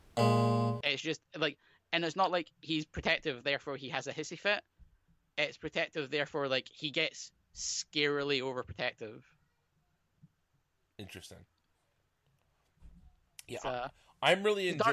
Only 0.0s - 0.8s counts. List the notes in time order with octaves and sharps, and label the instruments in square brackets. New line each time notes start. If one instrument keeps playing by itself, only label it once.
[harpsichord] A#2 G#3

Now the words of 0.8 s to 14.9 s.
It's just like and it's not like he's protective, therefore he has a hissy fit. It's protective, therefore like he gets scarily overprotective. Interesting. Yeah, I'm really enjoying.